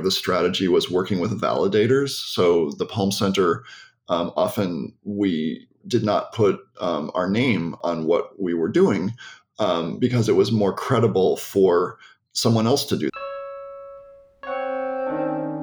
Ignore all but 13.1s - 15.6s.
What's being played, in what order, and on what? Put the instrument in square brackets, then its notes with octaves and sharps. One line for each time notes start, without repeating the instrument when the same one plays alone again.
[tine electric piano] C#5 E6
[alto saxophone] C4 [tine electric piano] C#5 F#5
[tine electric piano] D#3 C#4 D4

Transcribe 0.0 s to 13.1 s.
of the strategy was working with validators. So the Palm Center, um, often we did not put um, our name on what we were doing um, because it was more credible for someone else to do